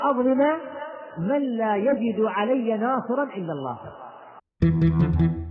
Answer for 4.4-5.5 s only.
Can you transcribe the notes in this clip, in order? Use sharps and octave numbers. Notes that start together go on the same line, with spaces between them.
E2 E3
E3
E2
D3 F3
E2
E3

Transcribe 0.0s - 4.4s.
أظلم من لا يجد علي ناصرا إلا الله.